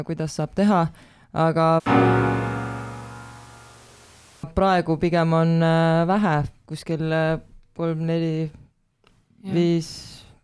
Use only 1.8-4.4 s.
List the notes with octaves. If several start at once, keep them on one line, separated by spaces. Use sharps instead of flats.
C#2 A#2 C#3 F#3 A#3 B3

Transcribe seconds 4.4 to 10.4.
praegu pigem on äh, vähe, kuskil äh, kolm-neli, viis